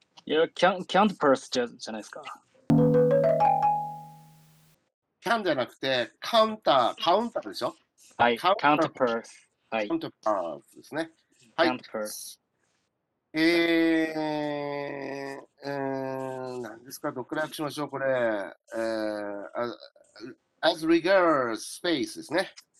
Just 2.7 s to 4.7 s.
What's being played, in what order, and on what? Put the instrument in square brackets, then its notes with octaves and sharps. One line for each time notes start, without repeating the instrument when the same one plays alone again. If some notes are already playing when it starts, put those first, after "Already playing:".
Already playing: [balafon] D#3 A#3 C#4
B4
B4
C#5
E5
D#5
G#5
G5
G#5